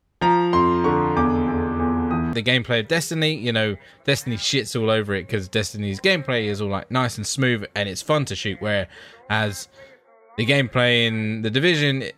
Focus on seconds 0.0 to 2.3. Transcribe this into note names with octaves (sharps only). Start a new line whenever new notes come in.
F3 A#5
F2 C6
D3 C#6
E2 D6
E2
E2
E3 D#6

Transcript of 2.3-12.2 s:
the gameplay of Destiny, you know, Destiny shits all over it because Destiny's gameplay is all like nice and smooth and it's fun to shoot. Whereas the gameplay in the Division